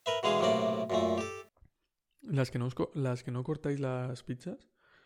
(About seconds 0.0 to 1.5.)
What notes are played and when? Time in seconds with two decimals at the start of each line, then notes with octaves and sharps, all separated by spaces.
0.06 A#4 B4 E5
0.23 B2 D3 E3 G#3 G#4 F5
0.40 B1 A2 C3 A#3 F#4 D5
0.90 F#2 A#2 A3
1.18 G4 A4